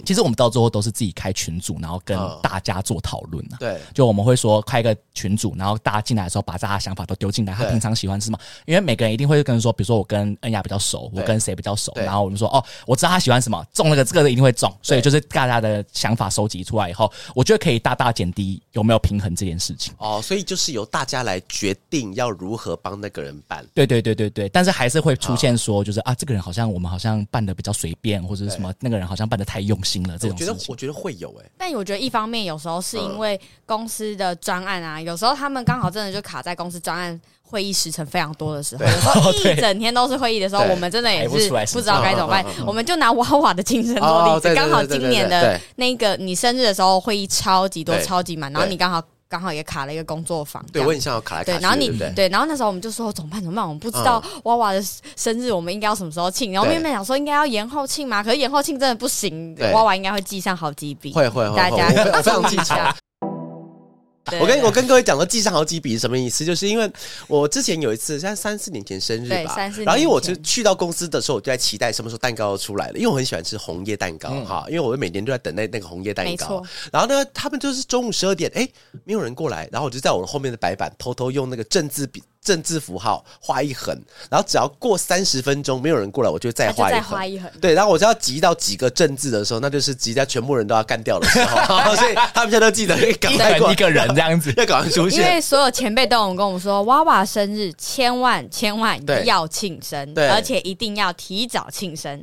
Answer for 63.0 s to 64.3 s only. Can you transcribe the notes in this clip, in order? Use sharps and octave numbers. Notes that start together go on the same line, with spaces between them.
E3 G3 B3 E4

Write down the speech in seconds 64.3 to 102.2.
对我跟对我跟各位讲说记上好几笔是什么意思？就是因为我之前有一次，现在三四年前生日吧，对三四年然后因为我就去到公司的时候，我就在期待什么时候蛋糕要出来了，因为我很喜欢吃红叶蛋糕哈，因为我每年都在等那那个红叶蛋糕。然后呢，他们就是中午十二点，哎，没有人过来，然后我就在我的后面的白板偷偷用那个正字笔。正字符号画一横，然后只要过三十分钟没有人过来，我就再画一横。一横。对，然后我就要集到几个正字的时候，那就是集在全部人都要干掉的时候，所以他们现在都记得赶一快过来人一个人这样子。要赶快出因现。为所有前辈都有跟我们说，娃娃生日千万千万要庆生，对而且一定要提早庆生。